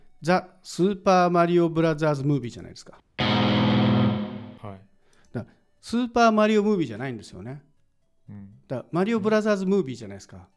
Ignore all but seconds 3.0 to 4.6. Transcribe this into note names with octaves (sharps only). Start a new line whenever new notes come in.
G#2 B2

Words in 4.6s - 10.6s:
はい。スーパーマリオムービーじゃないんですよね。うん。だマリオブラザーズ・ムービーじゃないですか。